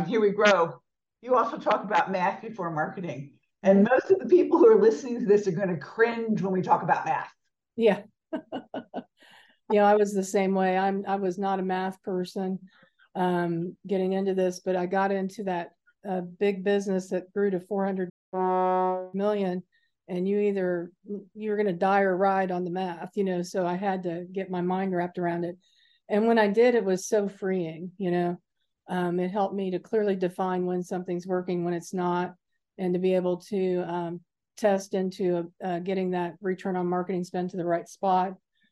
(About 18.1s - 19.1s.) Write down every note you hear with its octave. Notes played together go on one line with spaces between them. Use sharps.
F#3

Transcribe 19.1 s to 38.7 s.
million and you either you're going to die or ride on the math you know so i had to get my mind wrapped around it and when i did it was so freeing you know um, it helped me to clearly define when something's working when it's not and to be able to um, test into uh, getting that return on marketing spend to the right spot